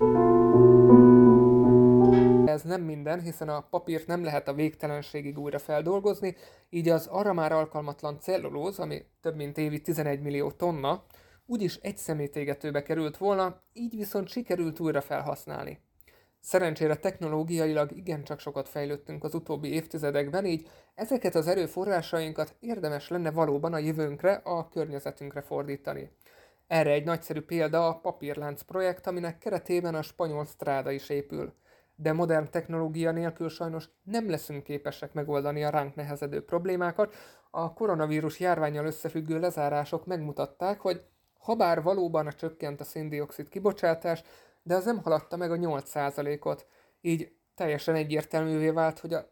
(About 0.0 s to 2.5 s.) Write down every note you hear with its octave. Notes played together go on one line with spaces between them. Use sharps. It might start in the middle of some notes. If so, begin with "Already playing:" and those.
Already playing: B2 B3 A4
F4
B2
B3
B3
B2
G4